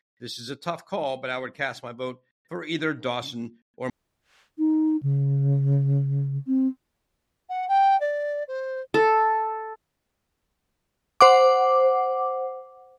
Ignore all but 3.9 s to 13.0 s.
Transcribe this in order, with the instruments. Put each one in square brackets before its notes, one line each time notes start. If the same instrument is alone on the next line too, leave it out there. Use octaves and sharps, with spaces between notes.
[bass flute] D#4
C#3
C4
[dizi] F#5
G5
D5
C5
[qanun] A4
[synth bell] C5 F#5 D6